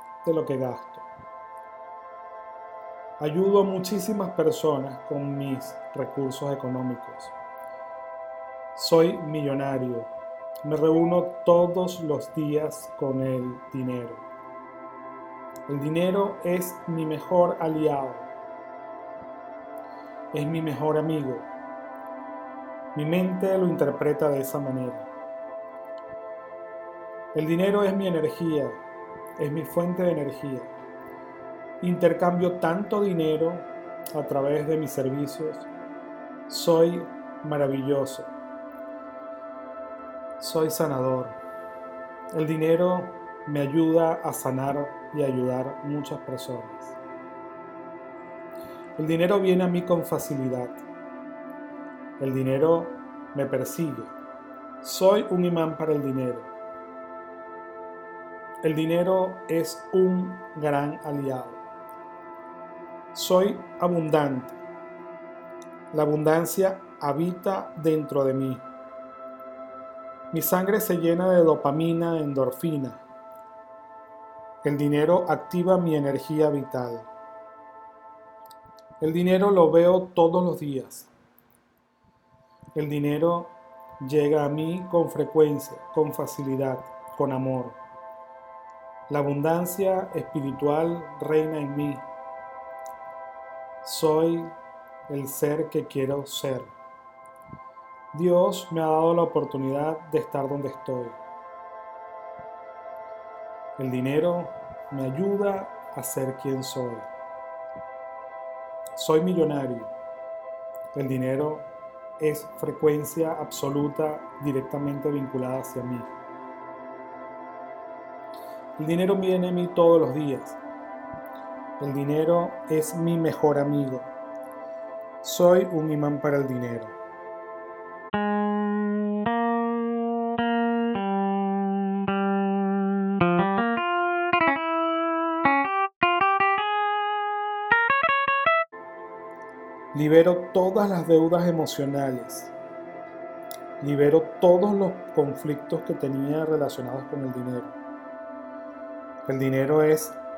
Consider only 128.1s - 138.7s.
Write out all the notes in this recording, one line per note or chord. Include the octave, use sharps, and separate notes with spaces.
G#3
A#3
A#3
G3
G3
F3
G3
A#3
F4
F4
E4
C#4
E4
C#4
G4
F4
G4
G4
G#4
A#4
C#5
E5
C#5
C#5
E5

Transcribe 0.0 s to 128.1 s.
de lo que gasto. Ayudo a muchísimas personas con mis recursos económicos. Soy millonario. Me reúno todos los días con el dinero. El dinero es mi mejor aliado. Es mi mejor amigo. Mi mente lo interpreta de esa manera. El dinero es mi energía, es mi fuente de energía intercambio tanto dinero a través de mis servicios. Soy maravilloso. Soy sanador. El dinero me ayuda a sanar y ayudar muchas personas. El dinero viene a mí con facilidad. El dinero me persigue. Soy un imán para el dinero. El dinero es un gran aliado. Soy abundante. La abundancia habita dentro de mí. Mi sangre se llena de dopamina, endorfina. El dinero activa mi energía vital. El dinero lo veo todos los días. El dinero llega a mí con frecuencia, con facilidad, con amor. La abundancia espiritual reina en mí soy el ser que quiero ser. Dios me ha dado la oportunidad de estar donde estoy. El dinero me ayuda a ser quien soy. Soy millonario. El dinero es frecuencia absoluta directamente vinculada hacia mí. El dinero viene a mí todos los días. El dinero es mi mejor amigo. Soy un imán para el dinero.